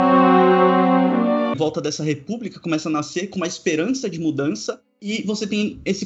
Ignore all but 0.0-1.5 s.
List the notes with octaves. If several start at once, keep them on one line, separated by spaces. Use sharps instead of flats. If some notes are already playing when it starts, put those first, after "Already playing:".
Already playing: F#3 C4 F#4
A#3 D4 F#4 A#4 D5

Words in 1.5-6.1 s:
volta dessa república, começa a nascer com uma esperança de mudança e você tem esse